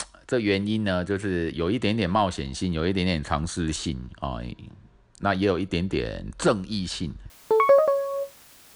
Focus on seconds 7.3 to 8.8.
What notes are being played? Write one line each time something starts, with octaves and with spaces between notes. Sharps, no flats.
A4
C#6
C#5
D#5
C#5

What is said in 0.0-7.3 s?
这原因呢，就是有一点点冒险性，有一点点尝试性啊，那也有一点点正义性。